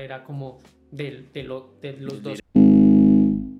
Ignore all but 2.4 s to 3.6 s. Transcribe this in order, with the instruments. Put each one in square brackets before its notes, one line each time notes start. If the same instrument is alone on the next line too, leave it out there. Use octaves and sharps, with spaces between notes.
[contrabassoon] G#1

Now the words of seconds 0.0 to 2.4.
era como del, de, los dos